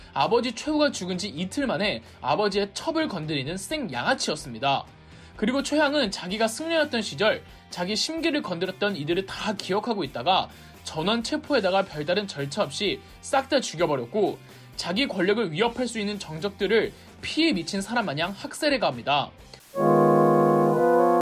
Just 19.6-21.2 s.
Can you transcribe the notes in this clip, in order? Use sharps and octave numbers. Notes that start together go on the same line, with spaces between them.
D#3 G#3 B3 F4 C#5
F3 B3 F4 B4
C#5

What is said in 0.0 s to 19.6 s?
아버지 최후가 죽은 지 이틀 만에 아버지의 첩을 건드리는 생 양아치였습니다. 그리고 최항은 자기가 승려였던 시절 자기 심기를 건드렸던 이들을 다 기억하고 있다가 전원 체포에다가 별다른 절차 없이 싹 다 죽여버렸고 자기 권력을 위협할 수 있는 정적들을 피해 미친 사람 마냥 학살해 갑니다.